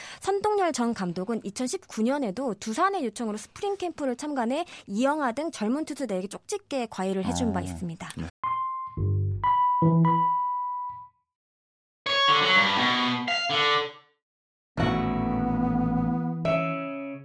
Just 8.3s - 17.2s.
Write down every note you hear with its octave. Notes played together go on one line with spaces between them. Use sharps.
C6
G1
B5
E3
B5
C#5
D3
F#3
G2
B2
F5
D3
A1 D#2 A#2 E3 A3 B3 F#4
C#3 E5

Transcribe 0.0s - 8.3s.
선동열 전 감독은 2019년에도 두산의 요청으로 스프링 캠프를 참관해 이영하 등 젊은 투수들에게 쪽집게 과외를 해준 바 어. 있습니다.